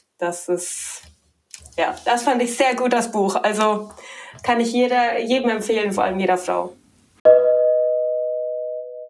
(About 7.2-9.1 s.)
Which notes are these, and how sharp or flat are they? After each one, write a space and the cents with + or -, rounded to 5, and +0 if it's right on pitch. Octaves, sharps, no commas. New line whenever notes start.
B4 +0 D#5 +0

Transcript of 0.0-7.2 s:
Das ist ja, das fand ich sehr gut, das Buch. Also kann ich jeder, jedem empfehlen, vor allem jeder Frau.